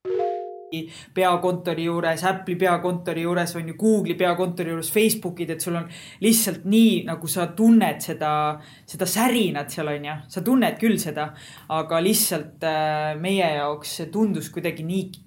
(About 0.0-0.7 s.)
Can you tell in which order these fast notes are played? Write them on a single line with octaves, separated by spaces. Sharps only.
F#4 A#4 G#4 F5